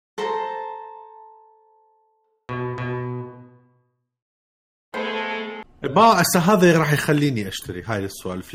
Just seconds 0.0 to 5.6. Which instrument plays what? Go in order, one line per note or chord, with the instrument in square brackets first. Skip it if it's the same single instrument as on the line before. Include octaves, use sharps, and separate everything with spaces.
[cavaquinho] A4 C5 A5 A#5
[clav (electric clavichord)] B2
B2
[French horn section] G#3 [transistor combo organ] A3 [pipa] B3 C5 [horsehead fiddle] A4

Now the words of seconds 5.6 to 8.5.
ما هسه هذا راح يخليني أشتري هاي السوالف.